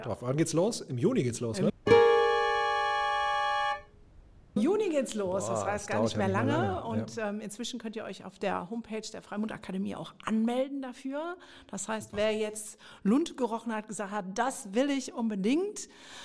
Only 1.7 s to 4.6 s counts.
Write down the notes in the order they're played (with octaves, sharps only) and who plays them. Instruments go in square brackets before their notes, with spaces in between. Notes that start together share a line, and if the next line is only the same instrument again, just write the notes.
[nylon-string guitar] G#4 A#4 [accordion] D5 G#5 C#6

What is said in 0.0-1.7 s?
drauf. Wann geht's los? Im Juni geht's los, Im ne?